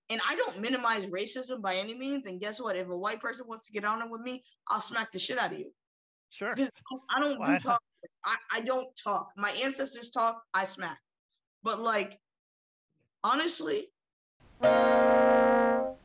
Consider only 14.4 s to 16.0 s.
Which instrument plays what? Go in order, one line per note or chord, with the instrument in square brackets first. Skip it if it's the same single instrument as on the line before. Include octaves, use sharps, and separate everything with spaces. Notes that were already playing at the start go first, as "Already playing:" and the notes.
[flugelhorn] A#3 [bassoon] C4 [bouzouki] D#4 F4